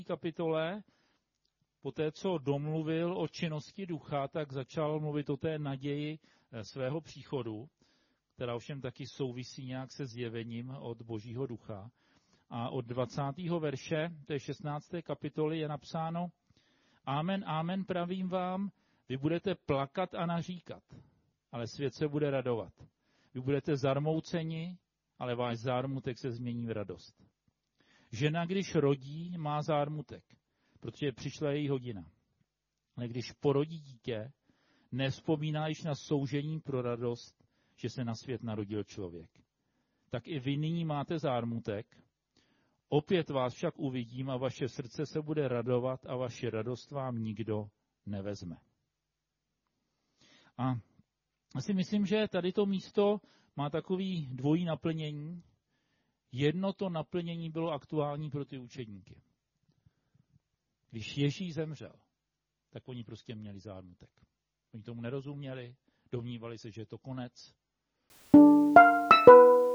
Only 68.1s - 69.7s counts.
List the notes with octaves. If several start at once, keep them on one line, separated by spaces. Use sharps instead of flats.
D4
F5
E6
B4